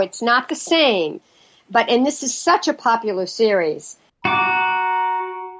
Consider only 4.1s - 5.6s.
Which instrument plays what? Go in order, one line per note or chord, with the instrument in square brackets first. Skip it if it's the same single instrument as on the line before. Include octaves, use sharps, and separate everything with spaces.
[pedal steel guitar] F#4 D6 [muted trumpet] A#5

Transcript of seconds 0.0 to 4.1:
It's not the same, but and this is such a popular series.